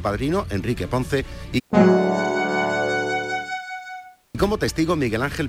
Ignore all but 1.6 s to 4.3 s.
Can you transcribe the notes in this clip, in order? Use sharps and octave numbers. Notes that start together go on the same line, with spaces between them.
D2 A2 F#3 G#3 F#5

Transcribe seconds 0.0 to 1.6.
padrino Enrique Ponce y